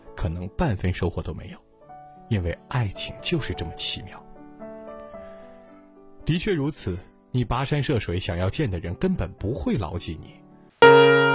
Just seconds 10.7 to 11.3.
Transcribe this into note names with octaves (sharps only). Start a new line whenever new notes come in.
C#3 A#4